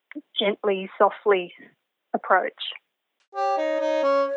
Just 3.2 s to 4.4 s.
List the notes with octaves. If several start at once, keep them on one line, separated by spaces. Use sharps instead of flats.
G4 C#5
D#4
D#4
C#4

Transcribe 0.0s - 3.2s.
gently, softly approach.